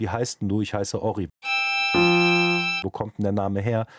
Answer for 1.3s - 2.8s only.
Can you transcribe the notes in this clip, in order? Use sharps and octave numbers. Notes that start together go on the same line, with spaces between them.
G5 E6
F3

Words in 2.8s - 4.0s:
Wo kommt denn der Name her?